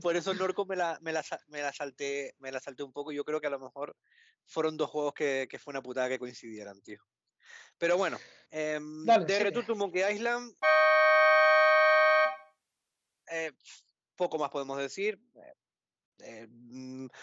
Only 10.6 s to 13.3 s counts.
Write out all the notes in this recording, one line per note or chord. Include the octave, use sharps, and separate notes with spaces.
D#5 G5 C#6